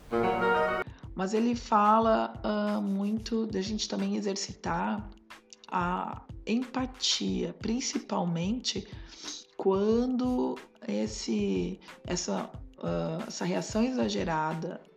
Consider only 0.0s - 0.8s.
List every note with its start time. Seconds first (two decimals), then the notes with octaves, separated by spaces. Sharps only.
0.11 A#2
0.23 F#3
0.41 A#4
0.55 D#5
0.67 F#4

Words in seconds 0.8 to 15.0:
Mas ele fala uh, muito da gente também exercitar a empatia, principalmente quando esse, essa, uh, essa reação exagerada,